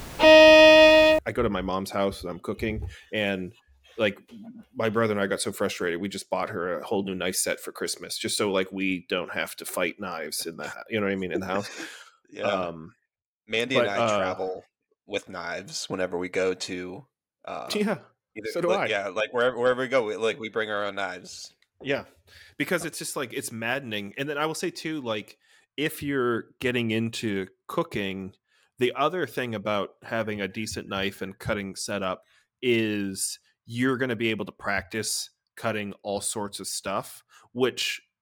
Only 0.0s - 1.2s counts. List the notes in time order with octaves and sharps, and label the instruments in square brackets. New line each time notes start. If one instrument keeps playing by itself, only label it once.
[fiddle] D#4